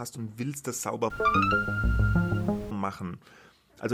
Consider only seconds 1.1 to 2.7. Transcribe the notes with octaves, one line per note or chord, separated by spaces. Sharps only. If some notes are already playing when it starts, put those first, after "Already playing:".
Already playing: F6
A3
D6
G2 D#6
E6
G#2 F6
G#2
A#1
G#2
F3
G#2
G#3